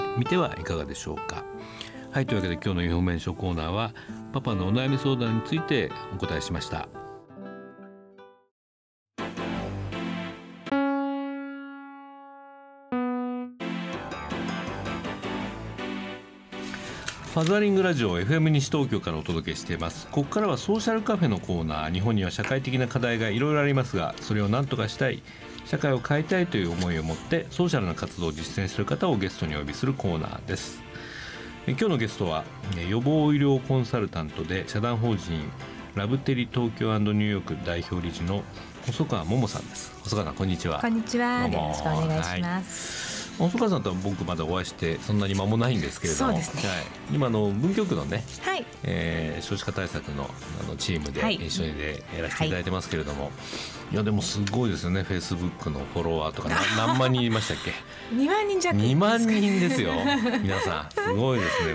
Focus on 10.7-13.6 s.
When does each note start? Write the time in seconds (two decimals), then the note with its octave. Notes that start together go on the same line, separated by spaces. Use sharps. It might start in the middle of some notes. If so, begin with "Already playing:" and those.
10.72 C#4
12.92 B3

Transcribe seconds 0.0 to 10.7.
みてはいかがでしょうか。はいというわけで今日のインフォメーションコーナーはパパのお悩み相談についてお答えしました。